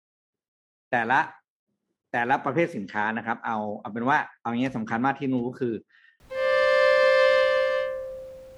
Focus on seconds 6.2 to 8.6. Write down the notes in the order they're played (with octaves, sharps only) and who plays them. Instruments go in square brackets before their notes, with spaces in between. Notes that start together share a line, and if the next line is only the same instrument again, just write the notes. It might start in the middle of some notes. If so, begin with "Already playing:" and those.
[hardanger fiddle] C5 D5